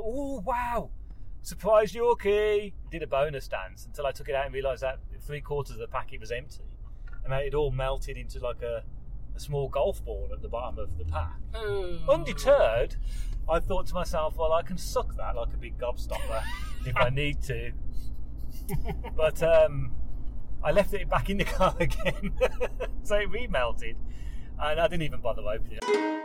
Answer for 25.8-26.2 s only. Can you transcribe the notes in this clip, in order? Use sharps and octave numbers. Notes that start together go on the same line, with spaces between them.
B4
G#4
D#4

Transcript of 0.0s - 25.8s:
"Oh wow, surprise Yorkie!" Did a bonus dance until I took it out and realised that three quarters of the packet was empty, and that it all melted into like a, a small golf ball at the bottom of the pack. Oh. Undeterred, I thought to myself, well, I can suck that like a big gobstopper if I need to. But um, I left it back in the car again, so it remelted. And I didn't even bother opening it,